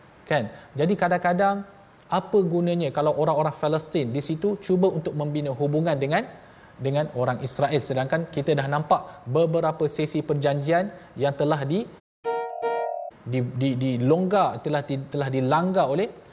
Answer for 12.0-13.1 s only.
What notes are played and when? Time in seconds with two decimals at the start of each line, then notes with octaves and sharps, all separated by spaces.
12.25 A#4 E5 F#5
12.49 D#5 F5
12.63 A#4
12.75 D5 E5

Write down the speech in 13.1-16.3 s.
di di, di longgar telah di, telah dilanggar oleh